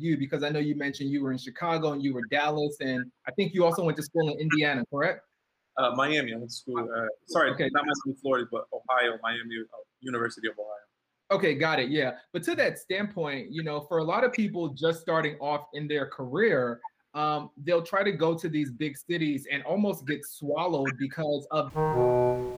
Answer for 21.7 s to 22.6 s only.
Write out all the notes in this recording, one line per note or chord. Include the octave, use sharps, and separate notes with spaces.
D#3
B2